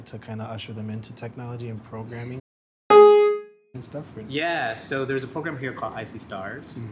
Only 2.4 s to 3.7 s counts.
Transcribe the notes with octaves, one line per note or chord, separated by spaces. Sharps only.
G#4